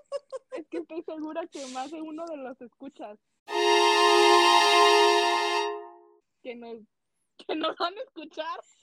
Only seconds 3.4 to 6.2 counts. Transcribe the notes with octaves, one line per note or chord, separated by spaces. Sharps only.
F4 G#4 A5 A#5 C6